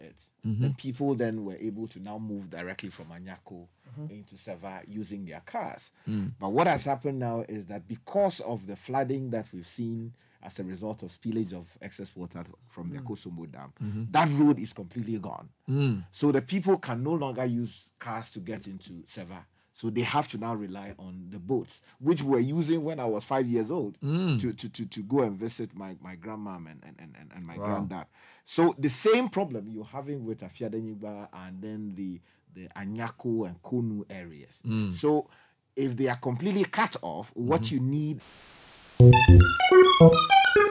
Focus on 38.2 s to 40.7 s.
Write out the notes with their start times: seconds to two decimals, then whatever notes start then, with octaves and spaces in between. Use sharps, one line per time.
39.00 B2
39.13 A5
39.28 F2
39.40 F6
39.60 F#5
39.71 F#4
39.84 C#6
40.00 E3
40.13 D#6
40.30 G5
40.45 F#6
40.56 G#4